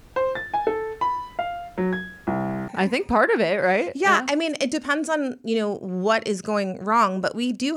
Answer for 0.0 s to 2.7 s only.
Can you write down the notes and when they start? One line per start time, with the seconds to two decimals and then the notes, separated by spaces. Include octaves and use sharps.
0.16 C5
0.35 A6
0.54 G#5
0.67 A4
1.01 B5
1.39 F5
1.78 F#3
1.93 G#6
2.27 C2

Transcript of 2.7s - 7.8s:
I think part of it, right? Yeah, I mean, it depends on, you know, what is going wrong, but we do